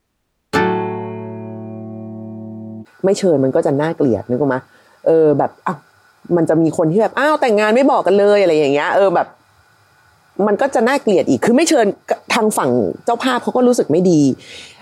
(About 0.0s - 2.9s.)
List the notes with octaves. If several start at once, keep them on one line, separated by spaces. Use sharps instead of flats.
A2 F#3 A3 D4 A4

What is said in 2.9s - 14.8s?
ไม่เชิญมันก็จะน่าเกลียดนึกออกมาเออแบบอะมันจะมีคนที่แบบอ้าวแต่งงานไม่บอกกันเลยอะไรอย่างเงี้ย เออแบบมันก็จะน่าเกลียดอีก คือไม่เชิญทางฝั่งเจ้าภาพเขาก็รู้สึกไม่ดี